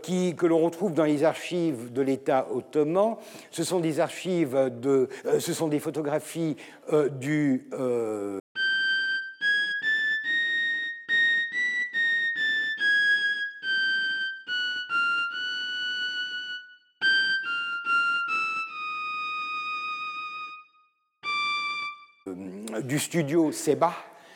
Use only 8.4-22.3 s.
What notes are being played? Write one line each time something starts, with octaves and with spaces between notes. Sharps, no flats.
G6
G#6
A6
A#6
A#6
B6
A#6
A6
G#6
G6
F#6
F6
F#6
G6
F6
F6
E6
D#6
D6